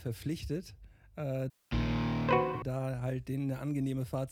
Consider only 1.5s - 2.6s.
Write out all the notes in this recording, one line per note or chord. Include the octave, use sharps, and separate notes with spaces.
A#1 A#2 D#3
F#4 B4 C5